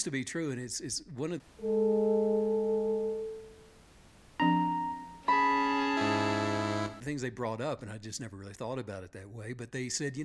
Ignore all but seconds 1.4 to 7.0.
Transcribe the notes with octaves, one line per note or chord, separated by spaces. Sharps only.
G#3 A4
F3 C4 D4 A#5
C#4 G#4 A5 B5
G#2 E4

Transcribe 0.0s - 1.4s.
to be true. And it's, it's one of